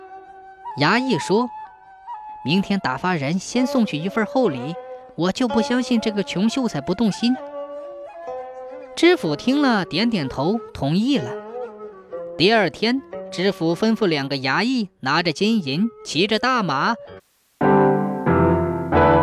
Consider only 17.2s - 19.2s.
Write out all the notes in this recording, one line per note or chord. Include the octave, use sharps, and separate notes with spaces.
D3 G3 C4 G4
F2 C3 E3
E2 D3 A3 E4 B4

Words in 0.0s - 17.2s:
衙役说：“明天打发人先送去一份厚礼。”我就不相信这个穷秀才不动心。知府听了，点点头，同意了。第二天，知府吩咐两个衙役拿着金银，骑着大马，